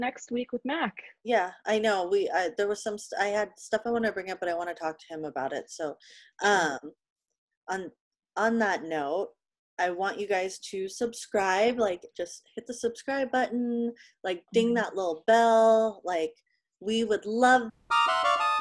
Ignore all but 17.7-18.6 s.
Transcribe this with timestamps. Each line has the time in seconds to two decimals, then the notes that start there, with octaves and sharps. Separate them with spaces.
17.91 A#5 D6 D#6 F6
18.08 E5 F#5 C6
18.24 D5 F5 C#6
18.40 A5 D#6